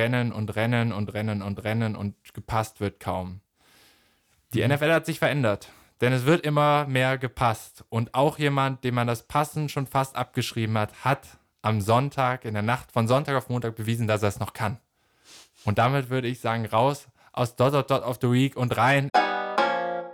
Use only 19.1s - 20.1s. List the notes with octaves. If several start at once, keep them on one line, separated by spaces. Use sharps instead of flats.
G3 B3 D#4 F#5 G#5
F3 A#3 C#4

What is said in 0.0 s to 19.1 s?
rennen und rennen und rennen und rennen und gepasst wird kaum. Die NFL hat sich verändert, denn es wird immer mehr gepasst. Und auch jemand, dem man das Passen schon fast abgeschrieben hat, hat am Sonntag, in der Nacht von Sonntag auf Montag bewiesen, dass er es noch kann. Und damit würde ich sagen, raus aus Dot Dot Dot of the Week und rein